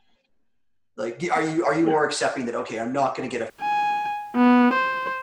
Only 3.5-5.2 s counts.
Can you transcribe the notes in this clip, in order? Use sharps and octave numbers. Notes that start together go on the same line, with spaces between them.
G#5
B3
C5